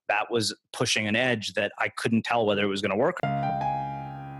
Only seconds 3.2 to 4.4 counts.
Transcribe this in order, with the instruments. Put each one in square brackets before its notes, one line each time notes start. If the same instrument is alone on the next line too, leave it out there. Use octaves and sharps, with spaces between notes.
[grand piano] C#2 F5
G5
C#2
G#5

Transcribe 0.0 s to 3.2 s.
That was pushing an edge that I couldn't tell whether it was going to work